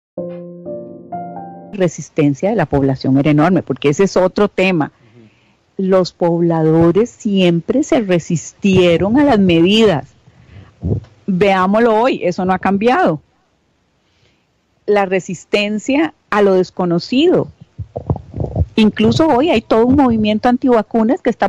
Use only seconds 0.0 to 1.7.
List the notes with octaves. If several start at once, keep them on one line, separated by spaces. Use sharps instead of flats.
F3 C5
A#3 F4 D5
F3 F5
G5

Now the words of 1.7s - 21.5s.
resistencia de la población era enorme, porque ese es otro tema. Los pobladores siempre se resistieron a las medidas. Veámoslo hoy, eso no ha cambiado. La resistencia a lo desconocido. Incluso hoy hay todo un movimiento antivacunas que está